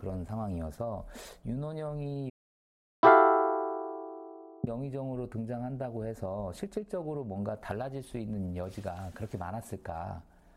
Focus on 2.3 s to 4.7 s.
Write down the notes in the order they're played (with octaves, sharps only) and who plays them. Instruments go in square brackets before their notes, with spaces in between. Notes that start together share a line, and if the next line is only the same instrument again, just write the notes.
[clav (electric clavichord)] E4 F#4 G4 A4 E5 F5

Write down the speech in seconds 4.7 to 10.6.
영의정으로 등장한다고 해서 실질적으로 뭔가 달라질 수 있는 여지가 그렇게 많았을까